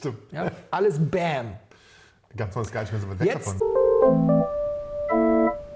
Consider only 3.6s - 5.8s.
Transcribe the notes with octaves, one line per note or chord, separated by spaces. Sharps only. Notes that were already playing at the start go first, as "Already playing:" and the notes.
Already playing: G4 A4 A#4
C5
E3 A3 C4 C5
D5
A#3 E4 A4 E5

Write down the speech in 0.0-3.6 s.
Stimmt. Ja, alles Bam. Ganz sonst gar nicht mehr so weit weg Jetzt davon.